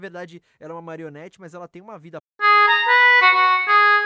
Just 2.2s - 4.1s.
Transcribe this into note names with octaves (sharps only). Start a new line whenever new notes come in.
G#4
A#5
B4
F#4
F#4
G#4